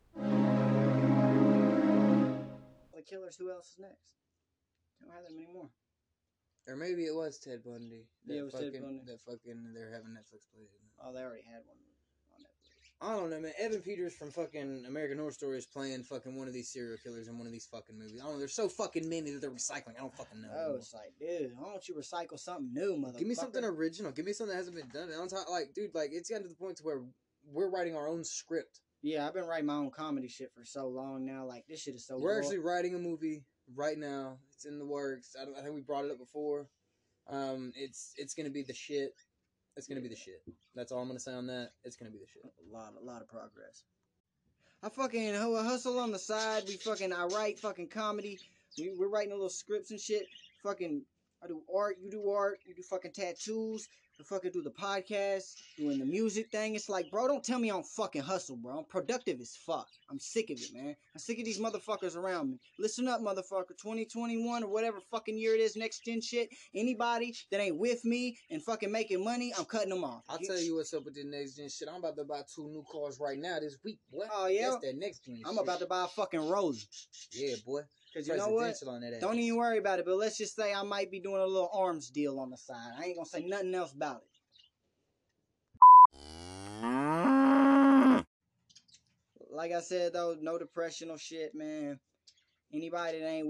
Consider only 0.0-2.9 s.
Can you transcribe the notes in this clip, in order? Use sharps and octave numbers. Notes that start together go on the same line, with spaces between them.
C3 G#3 C4 C#4 D#4 E4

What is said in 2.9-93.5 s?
the killers. Who else is next? They don't have them anymore. Or maybe it was Ted Bundy. Yeah, it was Ted fucking, Bundy. That fucking they're having Netflix play. it. Oh, they already had one. I don't know, man. Evan Peters from fucking American Horror Story is playing fucking one of these serial killers in one of these fucking movies. I don't know. There's so fucking many that they're recycling. I don't fucking know. Oh, anymore. it's like, dude, why don't you recycle something new, motherfucker? Give me something original. Give me something that hasn't been done. And on top, like, dude, like it's gotten to the point to where we're writing our own script. Yeah, I've been writing my own comedy shit for so long now. Like this shit is so. We're raw. actually writing a movie right now. It's in the works. I, don't, I think we brought it up before. Um, it's it's gonna be the shit. It's gonna be the shit. That's all I'm gonna say on that. It's gonna be the shit. a lot, a lot of progress. I fucking hustle on the side. We fucking, I write fucking comedy. We, we're writing a little scripts and shit. Fucking, I do art. You do art. You do fucking tattoos. I fucking do the podcast. Doing the music thing. It's like, bro, don't tell me I don't fucking hustle, bro. I'm productive as fuck. I'm sick of it, man. I'm sick of these motherfuckers around me. Listen up, motherfucker. 2021 or whatever fucking year it is, next gen shit. Anybody that ain't with me and fucking making money, I'm cutting them off. I'll tell you what's up with the next gen shit. I'm about to buy two new cars right now this week, boy. Oh, yeah? That's that next gen. I'm shit. about to buy a fucking Rosie. Yeah, boy. Cause you know what? Presidential on that. Don't even worry about it. But let's just say I might be doing a little arms deal on the side. I ain't gonna say nothing else about it. Like I said though, no depressional shit, man. Anybody that ain't